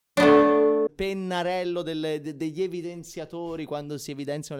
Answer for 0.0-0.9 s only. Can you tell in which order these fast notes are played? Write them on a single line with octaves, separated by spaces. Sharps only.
D4 B3 A3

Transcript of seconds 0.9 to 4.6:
pennarello delle- de- degli evidenziatori quando si evidenziano